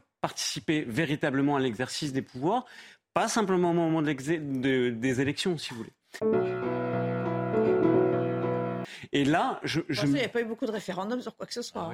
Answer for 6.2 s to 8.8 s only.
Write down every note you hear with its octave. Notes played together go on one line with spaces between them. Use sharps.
A3
B1 F#3
B2 B3 E4
B1
B2 B3 E4
B1 A3
F#3
B2 E3 B3 E4
F#3
B1
B2 B3 E4